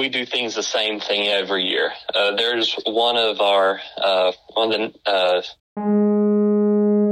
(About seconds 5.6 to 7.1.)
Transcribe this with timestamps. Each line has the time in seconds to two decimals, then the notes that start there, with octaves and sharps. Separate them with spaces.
5.77 G#3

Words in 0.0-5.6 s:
we do things the same thing every year. Uh, there's one of our uh, one of the uh,